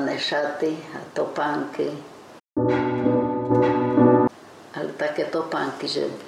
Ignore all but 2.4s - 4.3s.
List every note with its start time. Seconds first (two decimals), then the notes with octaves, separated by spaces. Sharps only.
2.57 B2 B3 D4
3.04 B2 B3 D4
3.50 B2 B3 D4
3.97 B2 B3 D4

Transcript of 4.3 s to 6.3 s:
Ale také topánky, že